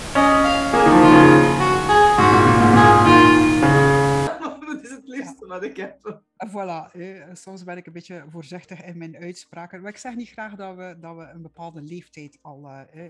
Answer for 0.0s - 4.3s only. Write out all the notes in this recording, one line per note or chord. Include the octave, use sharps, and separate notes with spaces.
C#4 D#5
F5
A#3 G#4
D#3
F3
D#3 F4
C#3
F#4
G#4
G#2 F#4
A#2
A#2
G#2
A#2 G#4
D#3 F4
C#3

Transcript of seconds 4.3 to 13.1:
dat is het liefste wat ik heb. Voilà, soms ben ik een beetje voorzichtig in mijn uitspraken. Maar ik zeg niet graag dat we, dat we een bepaalde leeftijd al uh,